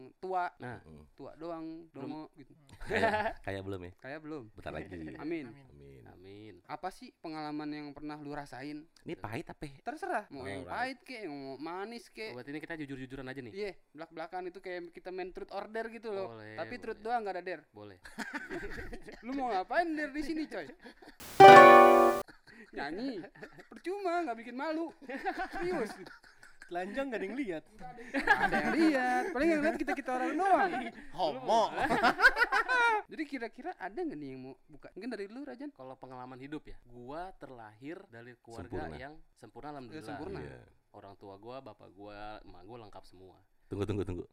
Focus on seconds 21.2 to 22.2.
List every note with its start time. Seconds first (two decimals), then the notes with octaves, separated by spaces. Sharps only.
21.40 G4
21.44 D5
21.48 B3
21.52 F4
21.56 C#5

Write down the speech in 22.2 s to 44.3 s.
Nyanyi. Percuma, nggak bikin malu. Serius. Telanjang gak ada yang lihat. Ada yang lihat. Paling yang lihat kita-kita orang doang. Homo. Jadi kira-kira ada nggak nih yang mau buka? Mungkin dari lu Rajan. Kalau pengalaman hidup ya, gua terlahir dari keluarga Sempurna. yang sempurna alhamdulillah. sempurna. Iya. Orang tua gua, bapak gua, emak gua lengkap semua. Tunggu tunggu tunggu.